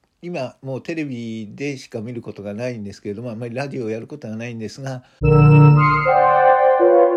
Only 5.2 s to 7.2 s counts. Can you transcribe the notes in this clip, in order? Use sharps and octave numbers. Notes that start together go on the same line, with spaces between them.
A#1 D3 A#4 E6 E7
C6 D#6 F6 C7 C#7
C5 D5 F#5 G5
F4 B4 C#5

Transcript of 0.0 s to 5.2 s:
今もうテレビでしか見ることがないんですけれども、あまりラジオをやることはないんですが、